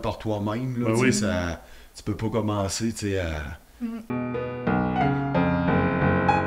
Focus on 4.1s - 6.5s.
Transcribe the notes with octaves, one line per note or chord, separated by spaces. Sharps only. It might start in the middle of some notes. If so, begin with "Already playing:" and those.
Already playing: B2 G#3
B3
B1
F#5
C#3 F5
F2
F#1
F#1
G#5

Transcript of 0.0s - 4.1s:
par toi-même. Là, Ben oui. ça, tu peux pas commencer tu sais, à, Mm.